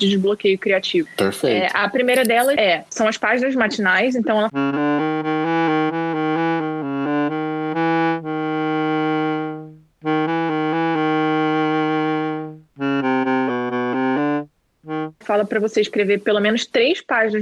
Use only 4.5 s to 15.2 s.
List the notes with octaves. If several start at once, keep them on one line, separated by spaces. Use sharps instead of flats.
C#3
C#3
D3
D#3
D#3
E3
D#3
E3
D#3
E3
D#3
C#3
D3
D#3
E3
D#3
D#3
E3
D#3
E3
D#3
C#3
C3
C3
B2
B2
C3
D3
D#3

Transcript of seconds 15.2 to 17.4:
fala para você escrever pelo menos três páginas